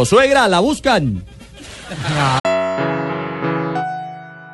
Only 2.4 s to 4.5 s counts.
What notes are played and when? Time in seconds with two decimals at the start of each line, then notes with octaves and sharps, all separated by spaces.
2.45 F#2 E5
2.78 C#3 E3
3.09 F#2
3.42 C#3 E3
3.75 F#5